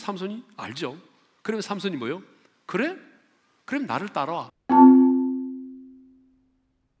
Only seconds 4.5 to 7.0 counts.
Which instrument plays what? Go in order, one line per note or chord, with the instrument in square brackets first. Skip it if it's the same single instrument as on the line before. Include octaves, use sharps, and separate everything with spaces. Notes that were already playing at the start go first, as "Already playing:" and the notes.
[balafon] C4 F4 A5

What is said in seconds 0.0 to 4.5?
삼손이? 알죠. 그러면 삼손이 뭐요? 그래? 그럼 나를 따라와